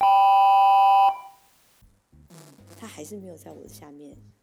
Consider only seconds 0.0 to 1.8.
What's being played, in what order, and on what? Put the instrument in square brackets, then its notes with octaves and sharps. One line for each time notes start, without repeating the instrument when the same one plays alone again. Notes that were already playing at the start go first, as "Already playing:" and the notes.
[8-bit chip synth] G5 B5